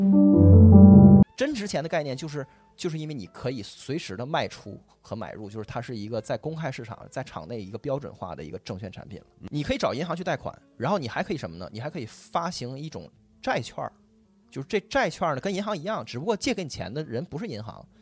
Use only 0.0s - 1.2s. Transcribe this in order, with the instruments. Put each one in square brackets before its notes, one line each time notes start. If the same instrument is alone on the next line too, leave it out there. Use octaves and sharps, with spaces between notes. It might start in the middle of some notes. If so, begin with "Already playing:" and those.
Already playing: [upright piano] G3
D4
[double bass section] F#2 [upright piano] E3
[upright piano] A3
[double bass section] A2 [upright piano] G3
[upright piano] C#2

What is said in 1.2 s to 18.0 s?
真值钱的概念就是就是因为你可以随时的卖出和买入，就是它是一个在公开市场在场内一个标准化的一个证券产品了。你可以找银行去贷款，然后你还可以什么呢？你还可以发行一种债券，就是这债券呢跟银行一样，只不过借给你钱的人不是银行，